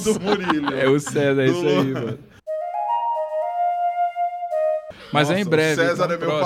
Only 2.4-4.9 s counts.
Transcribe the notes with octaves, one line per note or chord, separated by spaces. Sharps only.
D#5
F5
G#5
A#5
D#5
D#5
F5
D#5